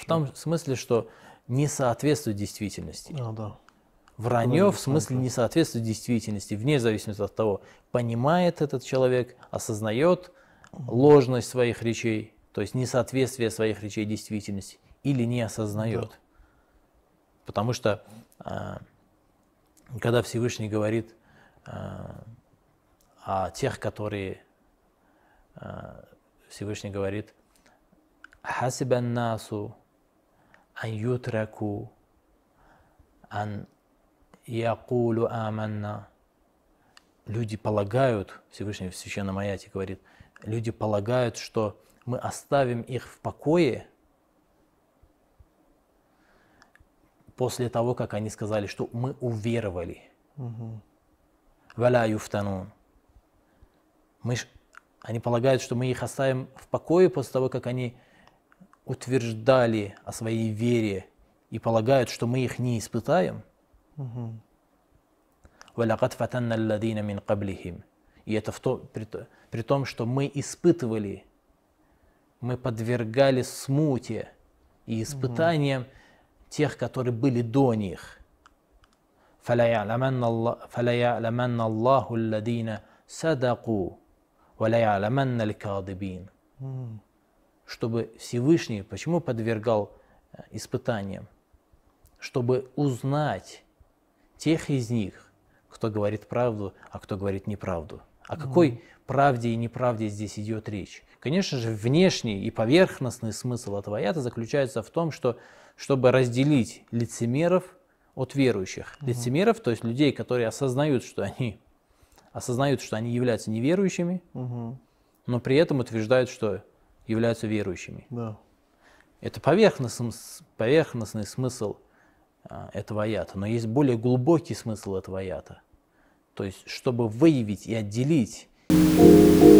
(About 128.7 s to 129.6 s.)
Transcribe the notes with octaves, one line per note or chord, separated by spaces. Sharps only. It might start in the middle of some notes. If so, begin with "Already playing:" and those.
Already playing: F2 D#3
F2 D#3 G#3 F4 A#4
D#3 G#3 F4 A#4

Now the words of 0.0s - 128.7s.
том смысле, что не соответствует действительности. А, да. Вранье в смысле не соответствует действительности, вне зависимости от того, понимает этот человек, осознает ложность своих речей, то есть несоответствие своих речей действительности, или не осознает. Да. Потому что а, когда Всевышний говорит а, о тех, которые а, Всевышний говорит, «Хасибан насу ан ютраку ан якулу аманна». Люди полагают, Всевышний в Священном Аяте говорит, люди полагают, что мы оставим их в покое– после того, как они сказали, что мы уверовали. Валя юфтанун. Мы, они полагают, что мы их оставим в покое после того, как они утверждали о своей вере и полагают, что мы их не испытаем. وَلَقَدْ فَتَنَّ الَّذِينَ مِنْ قَبْلِهِمْ И это в то, при, при том, что мы испытывали, мы подвергали смуте и испытаниям угу тех, которые были до них. فَلَيَعْلَمَنَّ اللَّهُ الَّذِينَ صَدَقُوا валяяманна ликадыбин. Чтобы Всевышний, почему подвергал э, испытаниям? Чтобы узнать тех из них, кто говорит правду, а кто говорит неправду. О какой mm. правде и неправде здесь идет речь? Конечно же, внешний и поверхностный смысл этого аята заключается в том, что чтобы разделить лицемеров от верующих. Mm-hmm. Лицемеров, то есть людей, которые осознают, что они осознают, что они являются неверующими, угу. но при этом утверждают, что являются верующими. Да. Это поверхностный, поверхностный смысл а, этого аята, но есть более глубокий смысл этого аята. То есть, чтобы выявить и отделить